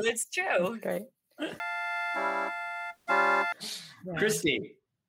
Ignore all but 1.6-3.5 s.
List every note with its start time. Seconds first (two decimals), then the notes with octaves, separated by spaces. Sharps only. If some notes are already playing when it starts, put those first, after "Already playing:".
Already playing: F5 A5
2.15 G3 C#4 E4
3.08 G3 C#4 F4 F5 A5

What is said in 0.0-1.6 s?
That's true. Great.